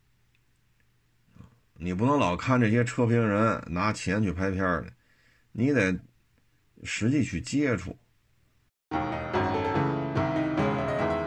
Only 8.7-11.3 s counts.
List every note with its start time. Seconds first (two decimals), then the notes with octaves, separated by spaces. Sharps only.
8.91 E1 D#2 D#3
9.12 D#4
9.33 G#1 F#2 D#3 F#4
9.44 F#4
9.54 A4
9.65 A4
9.74 C#2 C#3 E3 A3
10.15 C2 C3 D#3 E4
10.36 D#4
10.57 E1 D#2 C#3 G#3 C#4
10.78 E5
10.88 D#5
10.98 E2 D#3 G#3 E5
11.10 E5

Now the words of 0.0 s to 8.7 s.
你不能老看这些车评人拿钱去拍片的，你得实际去接触。